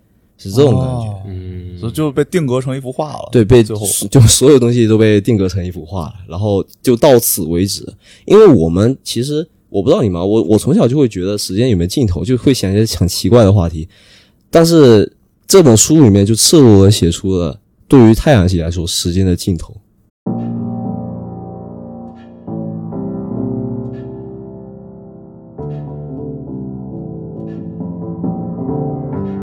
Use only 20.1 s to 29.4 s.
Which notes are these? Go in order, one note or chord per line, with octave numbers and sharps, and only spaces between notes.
A#1 A#2
G2
F2
A1 A2
C2 C3
A#2
C2 C3
D2 D3
D2 D3
C3
D2 D3
C2 C3
A1 A2
A1 A2
F2
F2
A1 A2
A#1 A#2
C3
D2 D3
G2